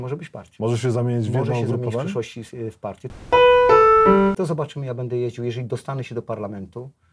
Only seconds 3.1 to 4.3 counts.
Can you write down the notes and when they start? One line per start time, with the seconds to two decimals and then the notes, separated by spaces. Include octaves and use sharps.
3.32 B4
3.69 A4
4.06 G3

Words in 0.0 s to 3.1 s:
może być partią. Może się zamienić w Może się zamienić w przyszłości w partię.